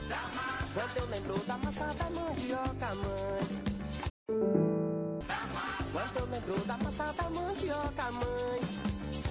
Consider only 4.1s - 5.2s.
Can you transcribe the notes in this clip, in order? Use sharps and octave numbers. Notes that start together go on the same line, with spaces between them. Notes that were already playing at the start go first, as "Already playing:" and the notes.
A3
G3
E3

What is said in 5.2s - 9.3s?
Quando eu lembro da massa da mandioca, mãe.